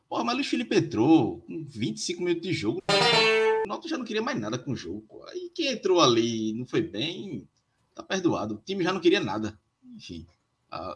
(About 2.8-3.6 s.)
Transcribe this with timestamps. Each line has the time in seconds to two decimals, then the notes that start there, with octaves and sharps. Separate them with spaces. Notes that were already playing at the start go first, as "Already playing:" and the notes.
2.89 G3
3.01 A#3
3.13 A3